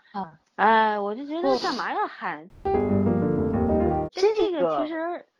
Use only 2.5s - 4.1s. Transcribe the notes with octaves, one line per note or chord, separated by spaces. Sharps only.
G4
G1 G#4
G2
F3 A#3
D3
F1
D#2
G3 D#4
F4
D#3 G4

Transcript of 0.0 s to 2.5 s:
啊。哎，我就觉得干嘛要喊？